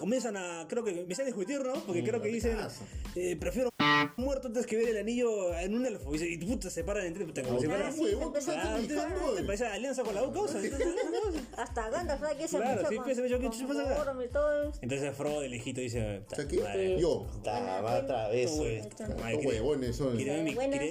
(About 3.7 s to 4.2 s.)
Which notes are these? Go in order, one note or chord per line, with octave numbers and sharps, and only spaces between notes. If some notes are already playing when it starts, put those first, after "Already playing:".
D3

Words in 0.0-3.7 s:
comienzan a, creo que empiezan a discutir, ¿no? Porque creo que no te dicen, eh, prefiero